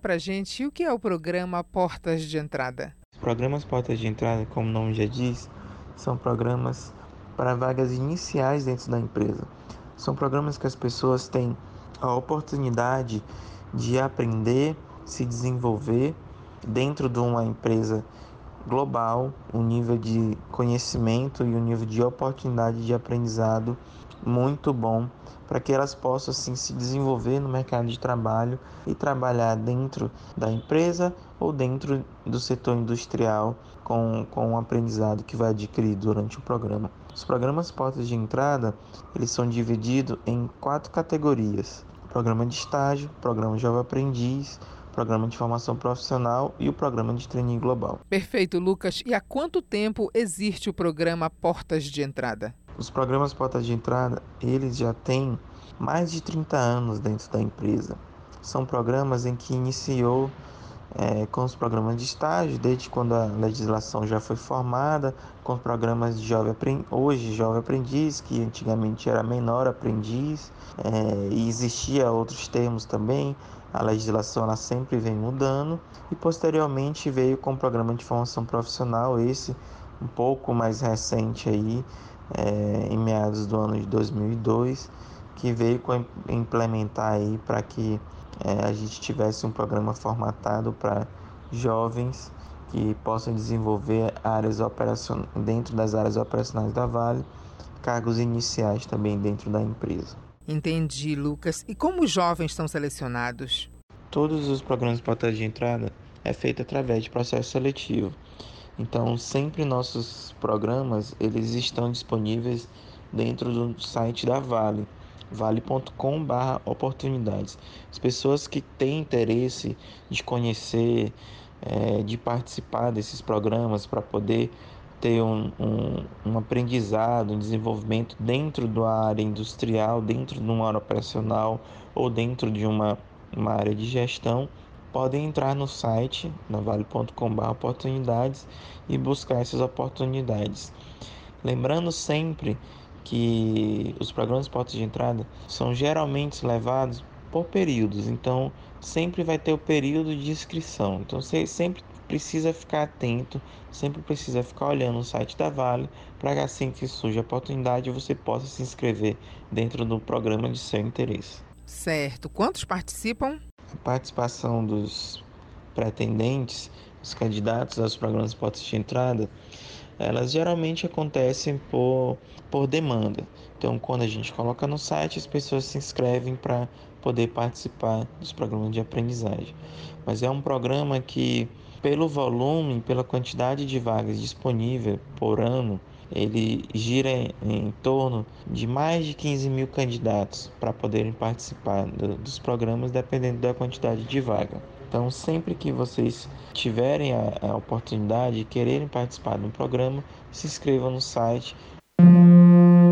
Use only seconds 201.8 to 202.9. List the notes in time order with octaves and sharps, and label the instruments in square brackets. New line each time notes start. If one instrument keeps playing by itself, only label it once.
[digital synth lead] F3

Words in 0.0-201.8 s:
pra gente o que é o programa Portas de Entrada. Os programas Portas de Entrada, como o nome já diz, são programas para vagas iniciais dentro da empresa. São programas que as pessoas têm a oportunidade de aprender, se desenvolver dentro de uma empresa global, um nível de conhecimento e um nível de oportunidade de aprendizado muito bom para que elas possam assim se desenvolver no mercado de trabalho e trabalhar dentro da empresa ou dentro do setor industrial com, com o aprendizado que vai adquirir durante o programa. Os programas portas de entrada, eles são divididos em quatro categorias: programa de estágio, programa jovem aprendiz, programa de formação profissional e o programa de training global. Perfeito, Lucas. E há quanto tempo existe o programa Portas de Entrada? Os programas Portas de Entrada, eles já têm mais de 30 anos dentro da empresa. São programas em que iniciou é, com os programas de estágio, desde quando a legislação já foi formada, com os programas de jovem aprendiz, hoje jovem aprendiz, que antigamente era menor aprendiz, é, e existia outros termos também, a legislação ela sempre vem mudando, e posteriormente veio com o programa de formação profissional, esse um pouco mais recente aí, é, em meados do ano de 2002, que veio implementar aí para que é, a gente tivesse um programa formatado para jovens que possam desenvolver áreas operacionais dentro das áreas operacionais da Vale, cargos iniciais também dentro da empresa. Entendi, Lucas. E como os jovens são selecionados? Todos os programas de porta de entrada é feito através de processo seletivo. Então, sempre nossos programas eles estão disponíveis dentro do site da Vale vale.com/barra oportunidades. As pessoas que têm interesse de conhecer, é, de participar desses programas para poder ter um, um, um, aprendizado, um desenvolvimento dentro da área industrial, dentro de uma área operacional ou dentro de uma, uma área de gestão, podem entrar no site na vale.com.br oportunidades e buscar essas oportunidades. Lembrando sempre que os programas de portas de entrada são geralmente levados por períodos, então sempre vai ter o período de inscrição. Então você sempre precisa ficar atento, sempre precisa ficar olhando o site da Vale para que assim que surja a oportunidade você possa se inscrever dentro do programa de seu interesse. Certo. Quantos participam? Participação dos pretendentes, os candidatos aos programas de portas de entrada, elas geralmente acontecem por, por demanda. Então, quando a gente coloca no site, as pessoas se inscrevem para poder participar dos programas de aprendizagem. Mas é um programa que, pelo volume, pela quantidade de vagas disponível por ano, ele gira em, torno de mais de 15 mil candidatos para poderem participar do, dos programas, dependendo da quantidade de vaga. Então, sempre que vocês tiverem a, a oportunidade e quererem participar do programa, se inscrevam no site,